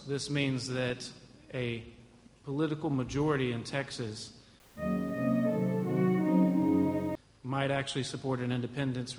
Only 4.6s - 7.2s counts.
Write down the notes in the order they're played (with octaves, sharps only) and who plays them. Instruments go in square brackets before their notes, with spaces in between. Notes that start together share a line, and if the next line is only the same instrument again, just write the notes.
[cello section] D#2 C#3 F#3 D#5
C3 F#3 A#3 C#4 D#5
C3 D#3 F#3 A4
C3 D#3 F#3 F#4
C#3 F#3 C4 D#4
F#2 C#3 F3 D#4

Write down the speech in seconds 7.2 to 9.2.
might actually support an independence